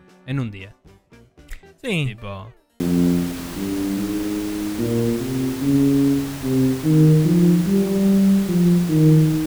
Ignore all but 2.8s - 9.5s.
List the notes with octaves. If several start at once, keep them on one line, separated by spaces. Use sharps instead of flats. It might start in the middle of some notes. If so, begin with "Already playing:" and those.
Already playing: F2
G2
G#2
A#2
C3
C#3
C3
D#3
F3
G3
F3
D#3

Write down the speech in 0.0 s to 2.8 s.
En un día. Sí. Tipo.